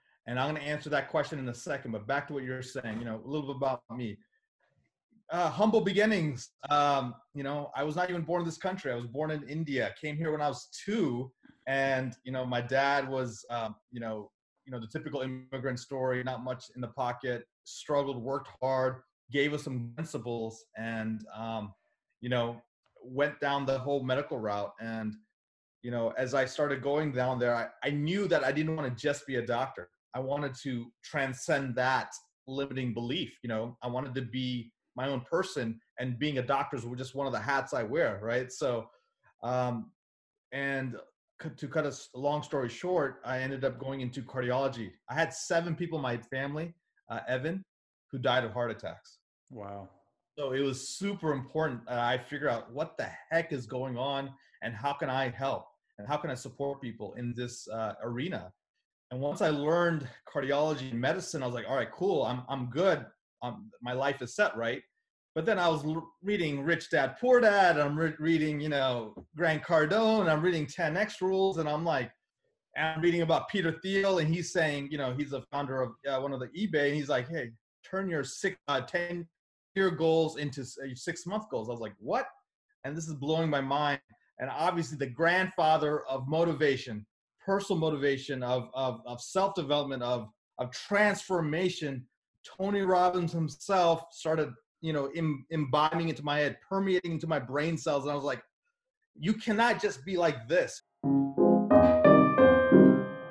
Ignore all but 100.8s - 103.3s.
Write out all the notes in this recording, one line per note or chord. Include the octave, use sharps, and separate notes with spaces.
C#3
F3 G#3 C4 F4
E2 D#5
C3 D#3 G3 D5
E2 C5
C3 D#3 G3